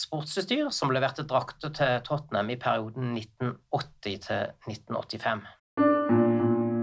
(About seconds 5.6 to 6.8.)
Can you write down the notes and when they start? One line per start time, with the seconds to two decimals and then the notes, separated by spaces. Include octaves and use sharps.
5.77 D4
6.09 A#2
6.40 A#2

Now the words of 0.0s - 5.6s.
sportsutstyr som leverte drakter til Tottenham i perioden 1980 til 1985.